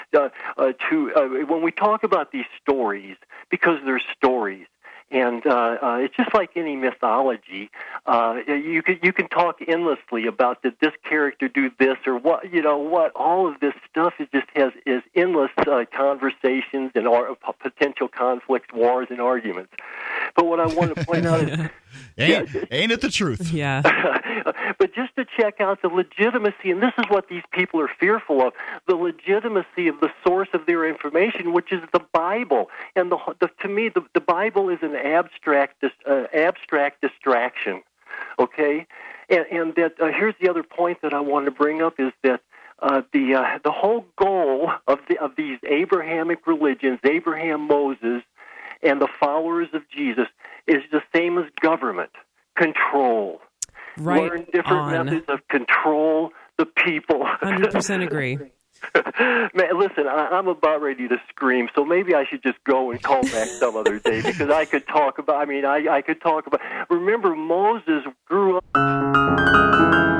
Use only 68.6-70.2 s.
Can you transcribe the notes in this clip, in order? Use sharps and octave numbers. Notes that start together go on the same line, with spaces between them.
C#3 E6 F#6
C#3
D#6 F6
F2
G6
F#6
G#3 D#6 F6
E6 F#6
E3
F6 G6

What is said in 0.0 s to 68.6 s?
uh, uh, to uh, when we talk about these stories, because they're stories. And uh, uh, it's just like any mythology. Uh, you can you can talk endlessly about did this character do this or what you know what all of this stuff is just has is endless uh, conversations and ar- potential conflicts, wars, and arguments. But what I want to point out is Ain't, ain't it the truth? Yeah. but just to check out the legitimacy, and this is what these people are fearful of the legitimacy of the source of their information, which is the Bible. And the, the, to me, the, the Bible is an abstract, dis- uh, abstract distraction. Okay? And, and that uh, here's the other point that I want to bring up is that uh, the uh, the whole goal of the of these Abrahamic religions, Abraham, Moses, and the followers of Jesus, is the same as government control. Right Learn different on. methods of control the people. 100% agree. Man, listen, I, I'm about ready to scream, so maybe I should just go and call back some other day because I could talk about. I mean, I, I could talk about. Remember, Moses grew